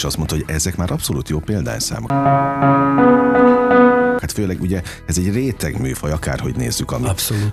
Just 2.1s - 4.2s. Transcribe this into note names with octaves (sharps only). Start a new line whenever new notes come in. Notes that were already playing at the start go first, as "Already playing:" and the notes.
Already playing: C#3
C#3
C#3
B3
B3
B3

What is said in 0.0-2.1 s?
azt mondta, hogy ezek már abszolút jó példányszámok.